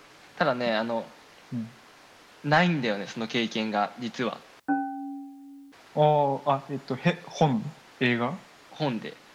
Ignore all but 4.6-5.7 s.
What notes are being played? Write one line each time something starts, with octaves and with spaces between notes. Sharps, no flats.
C#4